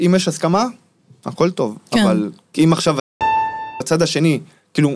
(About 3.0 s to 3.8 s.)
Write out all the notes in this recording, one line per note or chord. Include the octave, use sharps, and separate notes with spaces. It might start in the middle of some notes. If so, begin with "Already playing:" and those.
A5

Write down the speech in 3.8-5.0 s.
הצד השני, כאילו,